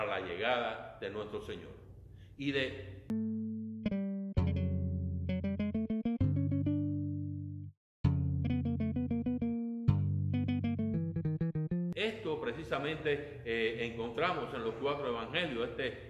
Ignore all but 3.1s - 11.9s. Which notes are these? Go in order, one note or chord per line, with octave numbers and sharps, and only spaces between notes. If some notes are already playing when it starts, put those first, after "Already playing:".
Already playing: G#2 A3
G#3
G3
F2 C#3 F#3
G3
F#3
F#3
G3
G#3
A3
A3
A#3
G2 D3 C4
C#4
C#4
D4
F2 C#3
A#3
B3
A#3
A3
B3
A#3
B3
A#3
G2 D3
B3
B3
A#3
A3
E3
E3
D#3
E3
D#3
F3